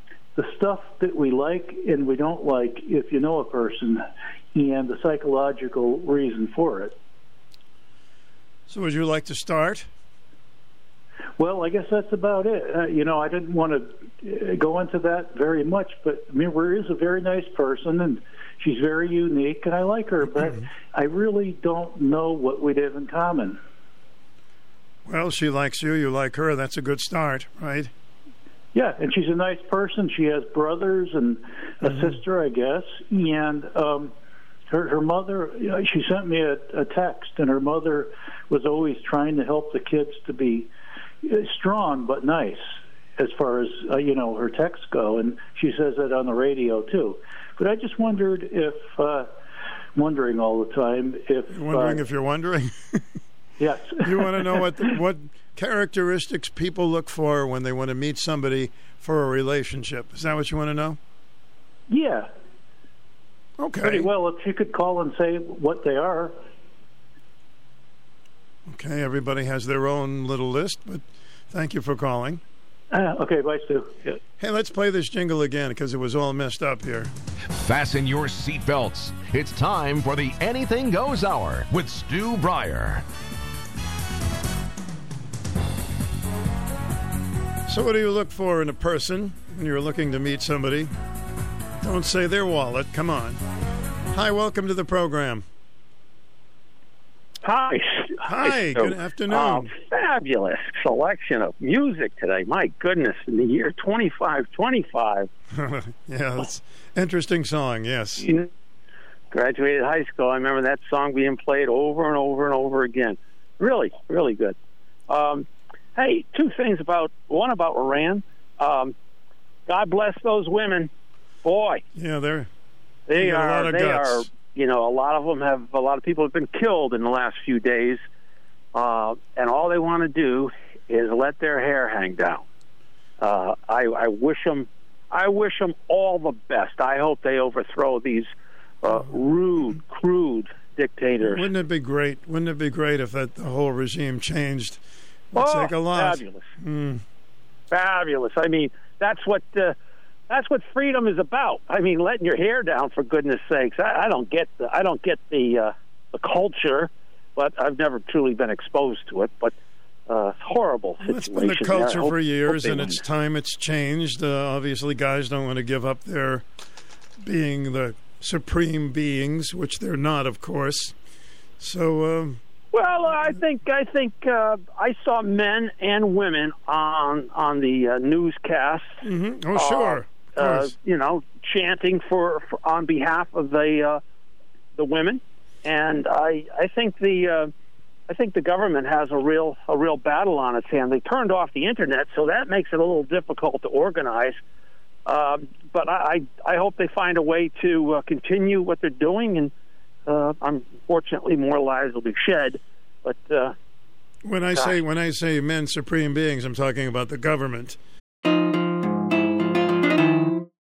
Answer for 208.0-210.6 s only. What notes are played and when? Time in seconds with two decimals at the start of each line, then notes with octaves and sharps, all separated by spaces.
208.25 F3 D#4
208.54 F3
208.83 G#2
209.11 G#2 E4
209.40 F3
209.55 F4
209.69 F3
209.83 D4
209.90 D#4
209.98 D#3 E4